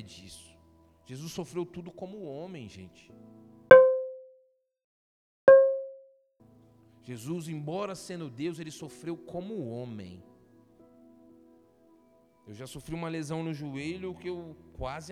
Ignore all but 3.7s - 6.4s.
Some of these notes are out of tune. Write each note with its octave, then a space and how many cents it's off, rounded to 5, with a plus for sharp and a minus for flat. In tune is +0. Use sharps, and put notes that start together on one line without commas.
C5 -15
C5 +45